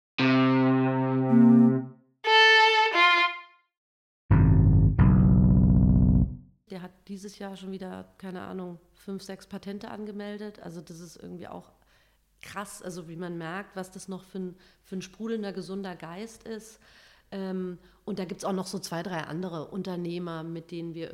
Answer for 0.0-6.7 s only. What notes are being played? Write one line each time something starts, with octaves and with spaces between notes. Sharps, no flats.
C3
A#3
A4
F4
G#1 F#2 C3
F#1 B1 B2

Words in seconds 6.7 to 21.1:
Der hat dieses Jahr schon wieder, keine Ahnung, fünf, sechs Patente angemeldet. Also das ist irgendwie auch krass, also wie man merkt, was das noch für ein, für ein sprudelnder, gesunder Geist ist. Ähm, und da gibt es auch noch so zwei, drei andere Unternehmer, mit denen wir